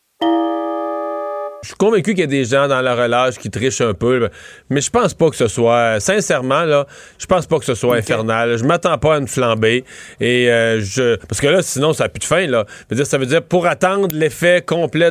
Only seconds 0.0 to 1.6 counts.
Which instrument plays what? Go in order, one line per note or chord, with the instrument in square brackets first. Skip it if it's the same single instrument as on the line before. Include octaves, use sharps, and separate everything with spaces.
[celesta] E4 F5 G7 [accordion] G#4 D5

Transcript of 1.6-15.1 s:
suis convaincu qu'il y a des gens dans la relâche qui trichent un peu, mais je pense pas que ce soit, sincèrement, là, je pense pas que ce soit infernal. Je m'attends pas à une flambée. Et euh, je. Parce que là, sinon, ça n'a plus de fin, là. Je veux dire, ça veut dire, pour attendre l'effet complet